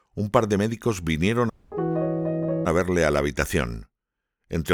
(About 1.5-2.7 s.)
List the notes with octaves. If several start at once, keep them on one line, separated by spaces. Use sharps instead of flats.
G#4
E3 F#4
D#5
C#5
D#5
D#5
C#5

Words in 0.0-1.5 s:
un par de médicos vinieron